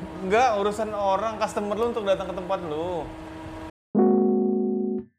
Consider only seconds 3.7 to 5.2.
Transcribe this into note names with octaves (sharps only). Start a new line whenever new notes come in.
G#3 A#3 C4 F#4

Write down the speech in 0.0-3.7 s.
Enggak, urusan orang customer lu untuk datang ke tempat lu.